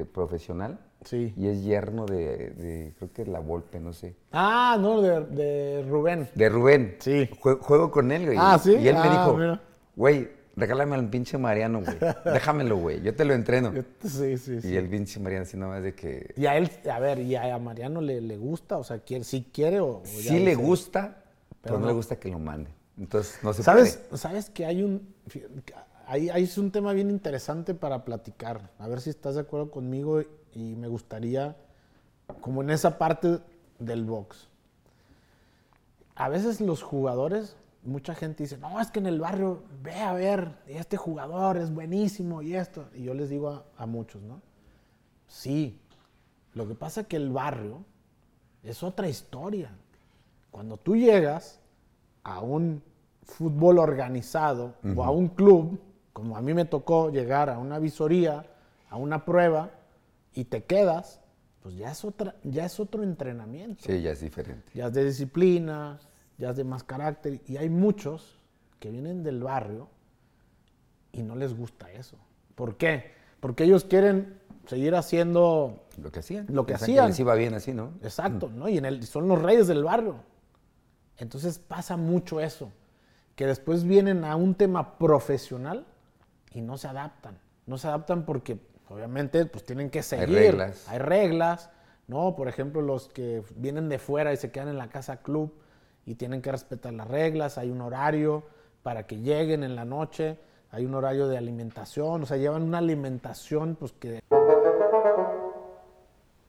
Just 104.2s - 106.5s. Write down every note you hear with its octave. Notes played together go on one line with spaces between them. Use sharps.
C#3 A4
D#3
E3
G#3
A3
G#3
F#3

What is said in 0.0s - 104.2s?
profesional. Sí. Y es yerno de, de, creo que la Volpe, no sé. Ah, no, de, de Rubén. De Rubén. Sí. Jue- juego con él, güey. Ah, ¿sí? Y él me Ah, dijo, mira. güey, regálame al pinche Mariano, güey. Déjamelo, güey. Yo te lo entreno. Yo- Sí, sí, sí. Y el pinche Mariano así nomás de que... Y a él, a ver, y a Mariano le, le gusta, o sea, quiere, sí quiere o, Sí le gusta, pero, Pero no, no. le gusta que lo mande. Entonces, no se ¿Sabes, puede. ¿Sabes que hay un... Ahí, ahí es un tema bien interesante para platicar. A ver si estás de acuerdo conmigo y me gustaría, como en esa parte del box. A veces los jugadores, mucha gente dice, no, es que en el barrio, ve a ver, este jugador es buenísimo y esto. Y yo les digo a, a muchos, ¿no? Sí, lo que pasa es que el barrio es otra historia. Cuando tú llegas a un fútbol organizado o a un club, como a mí me tocó llegar a una visoría, a una prueba, y te quedas, pues ya es, otra, ya es otro entrenamiento. Sí, ya es diferente. Ya es de disciplina, ya es de más carácter. Y hay muchos que vienen del barrio y no les gusta eso. ¿Por qué? Porque ellos quieren seguir haciendo Lo que hacían. Lo que Pensaban hacían. les iba bien así, ¿no? Exacto, ¿no? Y en el, son los reyes del barrio. Entonces pasa mucho eso, que después vienen a un tema profesional y no se adaptan. No se adaptan porque obviamente pues tienen que seguir. reglas. Hay reglas, ¿no? Por ejemplo, los que vienen de fuera y se quedan en la casa club y tienen que respetar las reglas, hay un horario para que lleguen en la noche, hay un horario de alimentación, o sea, llevan una alimentación pues que